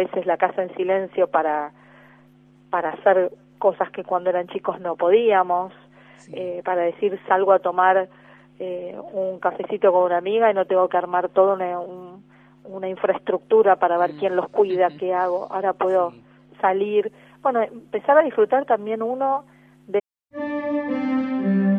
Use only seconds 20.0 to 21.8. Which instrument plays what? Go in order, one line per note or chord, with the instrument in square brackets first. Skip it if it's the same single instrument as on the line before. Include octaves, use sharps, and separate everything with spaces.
[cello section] D4
C4
G3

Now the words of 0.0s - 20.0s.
veces la casa en silencio para, para hacer cosas que cuando eran chicos no podíamos, eh, para decir salgo a tomar eh, un cafecito con una amiga y no tengo que armar toda una, una infraestructura para ver quién los cuida, qué hago, ahora puedo salir. Bueno, empezar a disfrutar también uno de